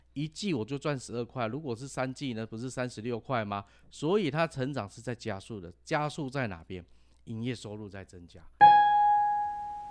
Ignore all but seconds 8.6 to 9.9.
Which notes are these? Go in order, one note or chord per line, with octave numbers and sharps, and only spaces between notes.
G#5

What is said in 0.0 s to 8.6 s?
一季我就赚十二块，如果是三季呢，不是三十六块吗？所以它成长是在加速的，加速在哪边？营业收入在增加，